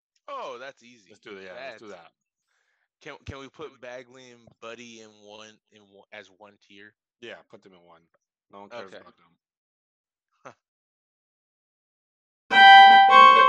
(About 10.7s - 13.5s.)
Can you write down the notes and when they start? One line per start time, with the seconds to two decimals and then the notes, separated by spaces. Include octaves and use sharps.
12.51 G5 B5
13.09 C5 C#6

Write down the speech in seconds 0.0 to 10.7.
Oh, that's easy. Let's do that. Yeah, let's do that. Can can we put Bagley and Buddy in one in one, as one tier? Yeah, put them in one. No one cares okay. about them.